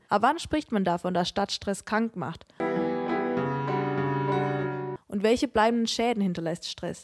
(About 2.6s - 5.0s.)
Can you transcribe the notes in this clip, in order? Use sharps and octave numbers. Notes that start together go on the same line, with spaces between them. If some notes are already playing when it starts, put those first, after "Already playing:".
Already playing: E3 G3 B3 E4 G4
E3
G3 B3 E4 G4
C#3
G3 D4 F#4
C#3
G3 D4 F#4
F#3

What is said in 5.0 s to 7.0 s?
Und welche bleibenden Schäden hinterlässt Stress?